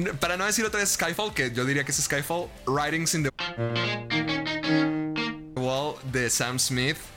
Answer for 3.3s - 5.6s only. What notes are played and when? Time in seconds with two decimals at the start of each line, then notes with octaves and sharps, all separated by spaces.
3.40 F3
3.57 A#2
3.77 F3
3.84 G#3
4.11 D#3 A#3
4.29 C#4
4.47 D#4
4.64 D#3 C#4
5.18 A#3